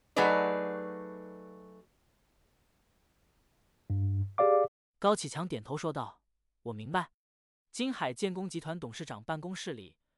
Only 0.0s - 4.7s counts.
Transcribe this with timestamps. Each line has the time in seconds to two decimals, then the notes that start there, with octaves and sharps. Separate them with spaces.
0.16 F#3 A3 D#4 G#4 B4 D5
3.90 G2
4.38 G4 G#4 D5 F5 D6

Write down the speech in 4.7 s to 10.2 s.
高启强点头说道：“我明白。”金海建工集团董事长办公室里，